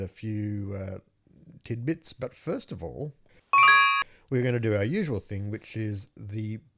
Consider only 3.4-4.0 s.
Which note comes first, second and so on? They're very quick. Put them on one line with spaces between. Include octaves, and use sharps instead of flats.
C#6 D7 D#6 G#6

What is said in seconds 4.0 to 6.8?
we're going to do our usual thing, which is the